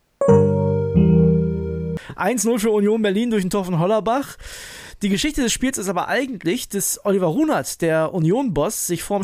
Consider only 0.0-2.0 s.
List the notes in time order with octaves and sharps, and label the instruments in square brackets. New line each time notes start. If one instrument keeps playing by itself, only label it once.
[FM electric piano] C#5
G2 D3 G3 A#4
E2 E3 G3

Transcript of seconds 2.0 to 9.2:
1-0 für Union Berlin durch den Tor von Hollerbach. Die Geschichte des Spiels ist aber eigentlich, dass Oliver Runert, der Union-Boss, sich vor dem